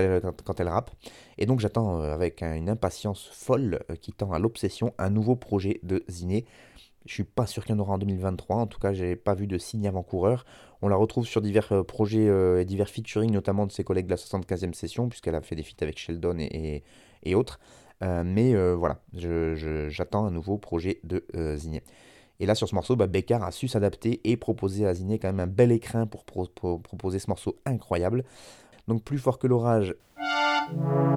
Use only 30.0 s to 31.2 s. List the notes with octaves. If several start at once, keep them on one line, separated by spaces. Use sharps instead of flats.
D4 F5 F#5
C#3 E3